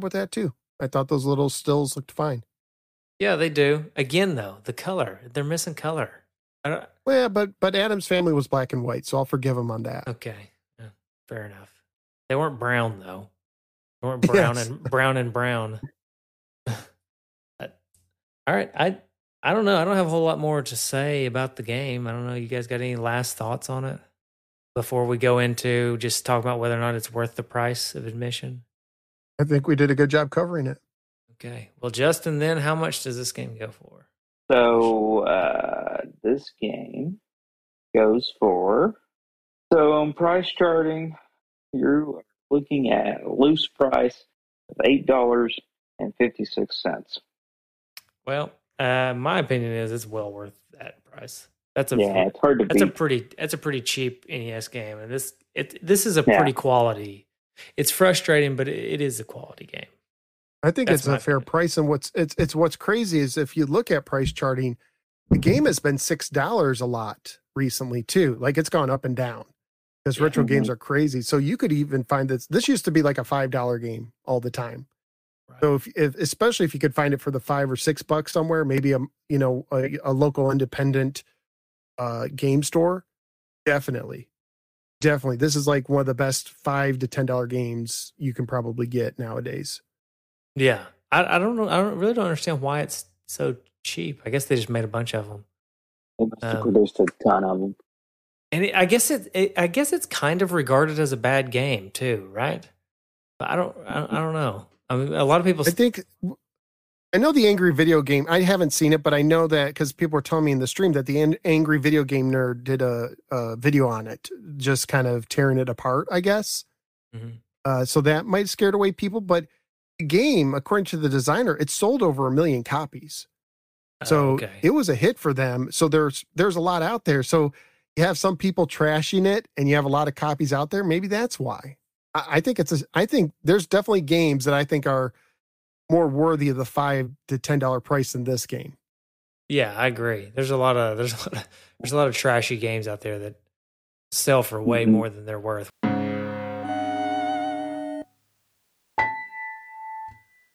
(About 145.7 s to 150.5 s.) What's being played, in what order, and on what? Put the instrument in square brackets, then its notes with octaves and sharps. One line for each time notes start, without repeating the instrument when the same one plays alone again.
[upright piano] G#2 C#3 [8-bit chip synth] C5
[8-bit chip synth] D4 D#5 [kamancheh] F#5
[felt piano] A5 B6